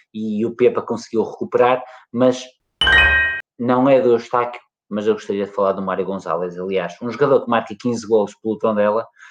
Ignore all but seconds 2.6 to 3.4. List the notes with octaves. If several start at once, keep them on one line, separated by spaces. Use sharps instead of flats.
F#7
G6
A#6
D#7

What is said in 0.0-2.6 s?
e o Pepa conseguiu recuperar, mas